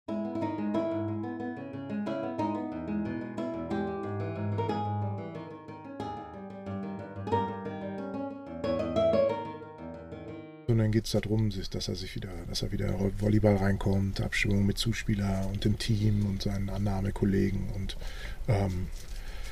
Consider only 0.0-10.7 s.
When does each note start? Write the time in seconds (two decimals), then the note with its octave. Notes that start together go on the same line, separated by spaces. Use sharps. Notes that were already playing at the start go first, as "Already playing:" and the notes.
0.08 G#3 E4
0.25 B3
0.35 E4
0.41 D#3 D#4
0.58 G#3
0.74 D#3 E4
0.91 G#2
1.08 G#3
1.23 B3
1.40 B3
1.56 C#3
1.73 C#3
1.90 G#3
2.06 C#3 E4
2.23 B3
2.38 G#3 D#4
2.55 B3
2.72 E2
2.88 G#3
3.05 B2
3.21 G#3
3.37 B2 E4
3.54 E2
3.70 G#3 G4
3.87 G#3
4.03 G#2
4.20 E3
4.35 G#2
4.52 E3
4.58 A#4
4.69 G#2 G#4
4.85 G#2
5.02 G3
5.18 E3
5.35 D#3
5.50 D#3
5.68 D#3
5.84 C#4
6.00 D#2 G#4
6.17 D#2
6.33 G3
6.50 G3
6.66 G2
6.83 D#3
6.99 G2
7.16 G2
7.27 G#4
7.32 G2 A#4
7.48 G2
7.65 D#3
7.81 G3
7.98 C#4
8.14 C#4
8.30 C#4
8.46 E2
8.64 E2 C#5
8.79 E2 D#5
8.96 A#3 E5
9.13 A#3 C#5
9.29 D#3 A#4
9.45 D#3
9.62 D#3
9.78 E2
9.94 E2
10.12 D#3
10.28 D#3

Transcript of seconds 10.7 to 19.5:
Und dann geht es darum, dass er sich wieder, dass er wieder Volleyball reinkommt, Abstimmung mit Zuspieler und dem Team und seinen Annahmekollegen. Und ähm,